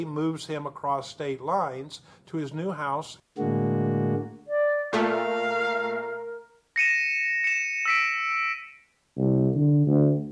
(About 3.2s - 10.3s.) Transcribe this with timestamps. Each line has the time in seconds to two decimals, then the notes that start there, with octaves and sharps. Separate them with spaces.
3.38 A2 D3 G#3 A#3 F#4
4.47 D5
4.93 A#2 A3 A#4 F5
6.76 A#6 C#7 D#7 E7
7.44 C#7 E7
7.86 E6 B6 D7
9.17 C2
9.55 D3
9.86 D2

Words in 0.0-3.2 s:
moves him across state lines to his new house